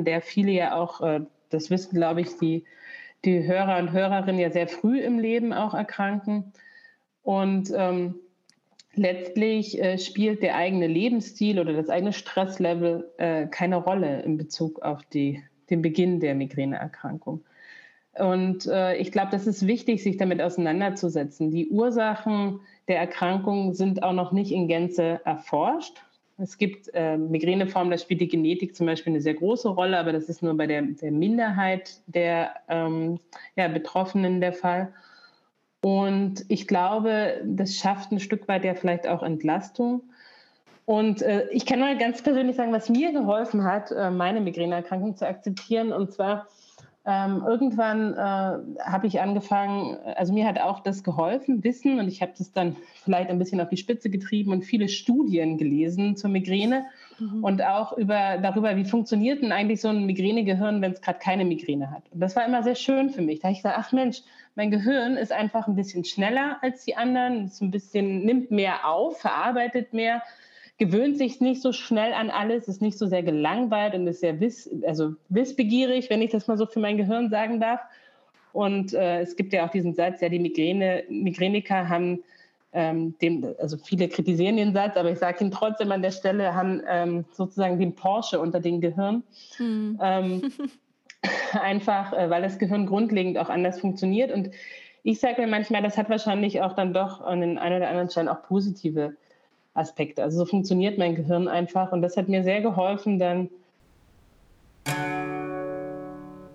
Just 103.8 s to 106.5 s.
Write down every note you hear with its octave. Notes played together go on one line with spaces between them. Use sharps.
D3 F3 F#3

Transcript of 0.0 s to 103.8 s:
der viele ja auch, äh, das wissen, glaube ich, die, die Hörer und Hörerinnen ja sehr früh im Leben auch erkranken. Und ähm, letztlich äh, spielt der eigene Lebensstil oder das eigene Stresslevel äh, keine Rolle in Bezug auf die, den Beginn der Migräneerkrankung. Und äh, ich glaube, das ist wichtig, sich damit auseinanderzusetzen. Die Ursachen der Erkrankung sind auch noch nicht in Gänze erforscht. Es gibt äh, Migräneformen, da spielt die Genetik zum Beispiel eine sehr große Rolle, aber das ist nur bei der, der Minderheit der ähm, ja, Betroffenen der Fall. Und ich glaube, das schafft ein Stück weit ja vielleicht auch Entlastung. Und äh, ich kann mal ganz persönlich sagen, was mir geholfen hat, äh, meine Migräneerkrankung zu akzeptieren. Und zwar ähm, irgendwann äh, habe ich angefangen, also mir hat auch das geholfen, Wissen, und ich habe das dann vielleicht ein bisschen auf die Spitze getrieben und viele Studien gelesen zur Migräne mhm. und auch über, darüber, wie funktioniert denn eigentlich so ein Migränegehirn, wenn es gerade keine Migräne hat. Und das war immer sehr schön für mich. Da habe ich gesagt, ach Mensch, mein Gehirn ist einfach ein bisschen schneller als die anderen, ist ein bisschen, nimmt mehr auf, verarbeitet mehr gewöhnt sich nicht so schnell an alles, ist nicht so sehr gelangweilt und ist sehr wiss, also wissbegierig, wenn ich das mal so für mein Gehirn sagen darf. Und äh, es gibt ja auch diesen Satz, ja, die Migräne, Migräniker haben ähm, dem, also viele kritisieren den Satz, aber ich sage ihn trotzdem an der Stelle, haben ähm, sozusagen den Porsche unter den Gehirn. Mhm. Ähm, einfach, äh, weil das Gehirn grundlegend auch anders funktioniert. Und ich sage mir manchmal, das hat wahrscheinlich auch dann doch an den einen oder anderen Stellen auch positive Aspekte. Also so funktioniert mein Gehirn einfach und das hat mir sehr geholfen, dann